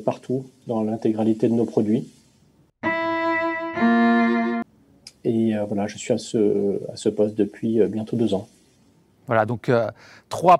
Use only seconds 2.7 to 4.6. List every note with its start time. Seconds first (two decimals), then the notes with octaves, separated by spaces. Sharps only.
2.83 E4
3.75 A#3 F4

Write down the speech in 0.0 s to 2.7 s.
partout dans l'intégralité de nos produits.